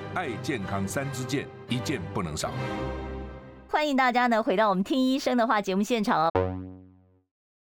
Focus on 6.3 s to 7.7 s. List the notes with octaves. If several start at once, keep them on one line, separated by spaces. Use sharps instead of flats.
F#2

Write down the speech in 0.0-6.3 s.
爱健康三支箭，一件不能少。欢迎大家呢回到我们听医生的话节目现场啊！